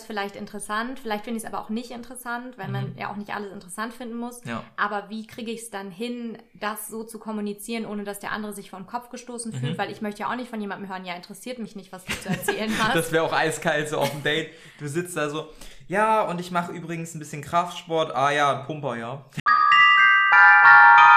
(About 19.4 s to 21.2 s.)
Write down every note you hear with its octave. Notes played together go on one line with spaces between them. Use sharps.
D6 D#6 G#6 A#6
A#6 B6 F7
G6 C7
G#5 B5 F6 G6 A6 D7
G#5 A#5 C#6 F6 A6 A#6
B5 D#6 F6 D7 D#7 G7